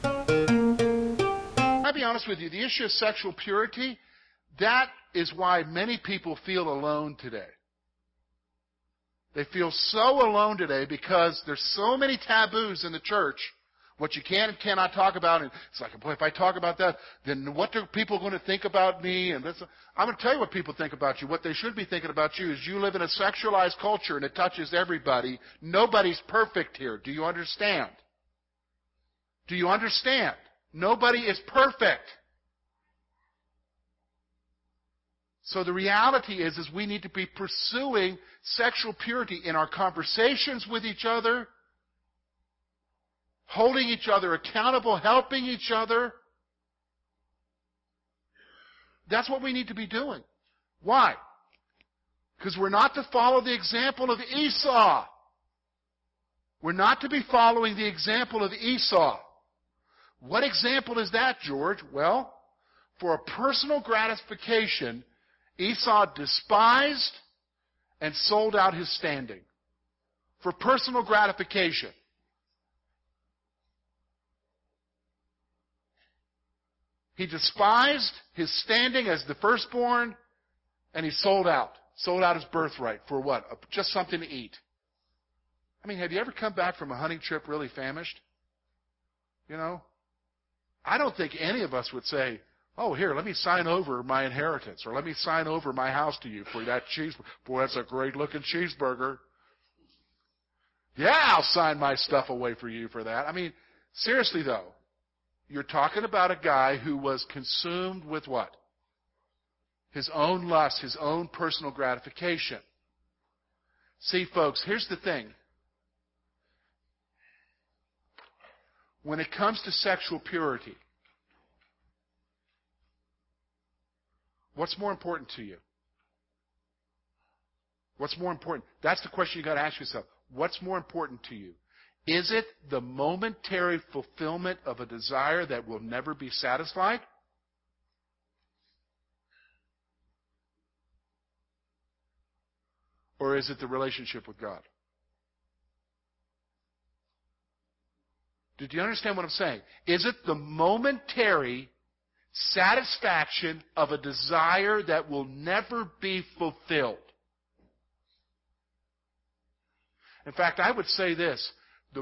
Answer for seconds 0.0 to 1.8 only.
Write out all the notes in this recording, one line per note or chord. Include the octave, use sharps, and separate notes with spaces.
C#4
D#3
A#3
A#3
G4
C4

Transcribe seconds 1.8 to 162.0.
I be honest with you? The issue of sexual purity, that is why many people feel alone today. They feel so alone today because there's so many taboos in the church what you can and cannot talk about. And it's like, boy, if I talk about that, then what are people going to think about me? And this, I'm going to tell you what people think about you. What they should be thinking about you is you live in a sexualized culture and it touches everybody. Nobody's perfect here. Do you understand? Do you understand? Nobody is perfect. So the reality is, is we need to be pursuing sexual purity in our conversations with each other, holding each other accountable, helping each other. That's what we need to be doing. Why? Because we're not to follow the example of Esau. We're not to be following the example of Esau. What example is that, George? Well, for a personal gratification, Esau despised and sold out his standing. For personal gratification. He despised his standing as the firstborn, and he sold out. Sold out his birthright for what? Just something to eat. I mean, have you ever come back from a hunting trip really famished? You know? I don't think any of us would say, oh, here, let me sign over my inheritance, or let me sign over my house to you for that cheese. Boy, that's a great looking cheeseburger. Yeah, I'll sign my stuff away for you for that. I mean, seriously though, you're talking about a guy who was consumed with what? His own lust, his own personal gratification. See, folks, here's the thing. When it comes to sexual purity, what's more important to you? What's more important? That's the question you gotta ask yourself. What's more important to you? Is it the momentary fulfillment of a desire that will never be satisfied? Or is it the relationship with God? Did you understand what I'm saying? Is it the momentary satisfaction of a desire that will never be fulfilled? In fact, I would say this the